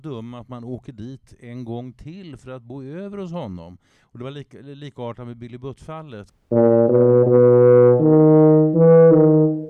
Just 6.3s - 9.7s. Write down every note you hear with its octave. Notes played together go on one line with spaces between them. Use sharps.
A#2
B2
B2
D#3
E3
D#3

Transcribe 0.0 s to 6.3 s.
dum att man åker dit en gång till för att bo över hos honom? Och det var lika, likartat med Billy Butt-fallet.